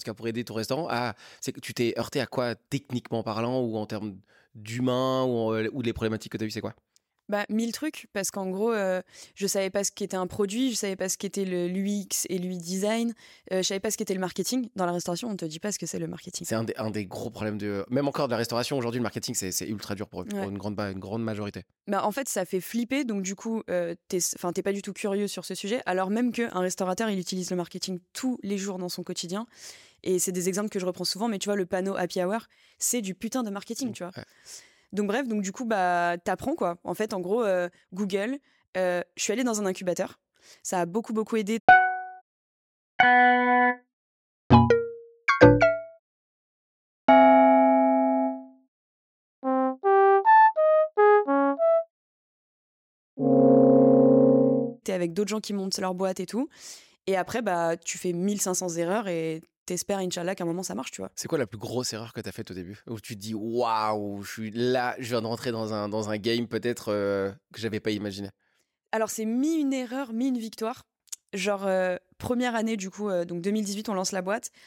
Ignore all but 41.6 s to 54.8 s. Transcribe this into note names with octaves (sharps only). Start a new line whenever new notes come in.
F#5
B3 F#5
F#2 B2 A#3 G#5 B5
A#4
C#6 F6 G6 C7 C#7
G#1 A#2 D4 B4 C#5 G6
E5 F6 C#7
C4 E5 G#5 C#7
C4
G4
A5
D#5
G#4
C#4
E5
C#3 A#3 C4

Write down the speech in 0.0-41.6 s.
cas pour aider ton restaurant, à, c'est que tu t'es heurté à quoi techniquement parlant ou en termes d'humain ou, ou les problématiques que tu as eues, c'est quoi? Bah mille trucs parce qu'en gros euh, je savais pas ce qu'était un produit, je savais pas ce qu'était le l'UX et l'UI design, euh, je savais pas ce qu'était le marketing. Dans la restauration, on te dit pas ce que c'est le marketing. C'est un des, un des gros problèmes de, même encore de la restauration aujourd'hui, le marketing, c'est ultra dur pour, pour Ouais. une grande, une grande majorité. Bah en fait ça fait flipper donc du coup euh, t'es enfin t'es pas du tout curieux sur ce sujet alors même que un restaurateur il utilise le marketing tous les jours dans son quotidien et c'est des exemples que je reprends souvent mais tu vois le panneau happy hour c'est du putain de marketing tu vois Ouais. Donc bref donc du coup bah t'apprends quoi. En fait en gros euh, Google euh, je suis allée dans un incubateur. Ça a beaucoup beaucoup aidé.